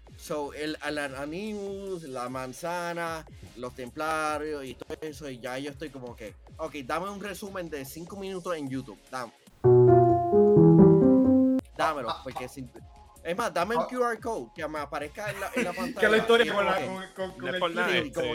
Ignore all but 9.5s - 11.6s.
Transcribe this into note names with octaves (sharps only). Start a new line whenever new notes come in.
B2
F4
F4
G#3
E3
G3
C4
C4